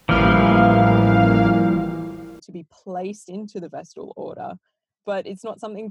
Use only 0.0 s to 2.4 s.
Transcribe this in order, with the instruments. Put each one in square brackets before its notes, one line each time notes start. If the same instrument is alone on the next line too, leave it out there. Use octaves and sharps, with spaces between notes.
[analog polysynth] A1 A#3 F5 [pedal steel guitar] E3 F3 G3